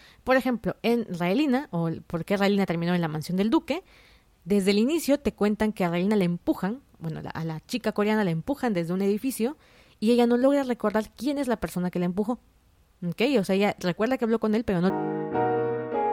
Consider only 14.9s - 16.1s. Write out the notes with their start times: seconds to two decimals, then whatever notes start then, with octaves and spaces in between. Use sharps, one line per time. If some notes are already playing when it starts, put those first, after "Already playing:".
Already playing: D#3 G#3 D#4 F#4 A#4
15.31 B2 A#3 D#4 F#4 A#4
15.92 A#3 C#4 G#4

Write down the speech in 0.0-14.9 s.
Por ejemplo, en Raelina, o por qué Raelina terminó en la mansión del duque, desde el inicio te cuentan que a Raelina le empujan, bueno, a la chica coreana la empujan desde un edificio y ella no logra recordar quién es la persona que la empujó. ¿Ok? O sea, ella recuerda que habló con él, pero no